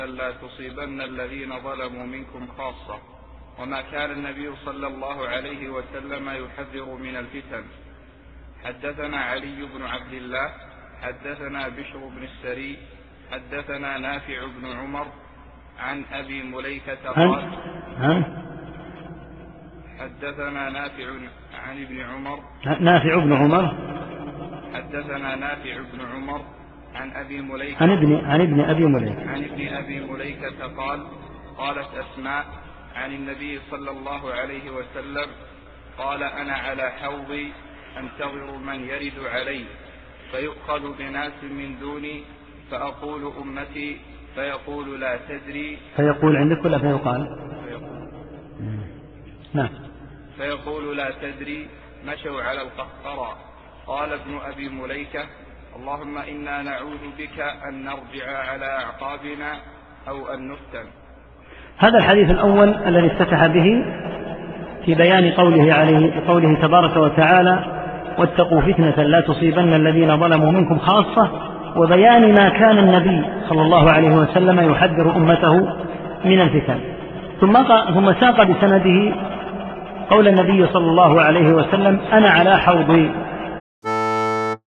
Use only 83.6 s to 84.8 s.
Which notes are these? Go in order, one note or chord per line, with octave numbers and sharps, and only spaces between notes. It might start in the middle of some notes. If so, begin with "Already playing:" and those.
A2 A4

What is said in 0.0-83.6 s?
لا تصيبن الذين ظلموا منكم خاصة. وما كان النبي صلى الله عليه وسلم يحذر من الفتن. حدثنا علي بن عبد الله حدثنا بشر بن السري حدثنا نافع بن عمر عن أبي مليكة قال حدثنا نافع عن ابن عمر. نافع بن عمر؟ حدثنا نافع بن عمر عن أبي مليكة عن ابن عن ابن أبي مليكة. عن ابن أبي مليكة قال قالت أسماء عن النبي صلى الله عليه وسلم قال أنا على حوضي أنتظر من يرد علي فيؤخذ بناس من دوني فأقول أمتي فيقول لا تدري. فيقول عندك ولا فيقال؟ فيقول. نعم. فيقول لا تدري مشوا على القهقرى. قال ابن أبي مليكة اللهم إنا نعوذ بك أن نرجع على أعقابنا أو أن نفتن. هذا الحديث الأول الذي افتتح به في بيان قوله عليه قوله تبارك وتعالى واتقوا فتنة لا تصيبن الذين ظلموا منكم خاصة وبيان ما كان النبي صلى الله عليه وسلم يحذر أمته من الفتن. ثم ثم ساق بسنده قول النبي صلى الله عليه وسلم أنا على حوضي.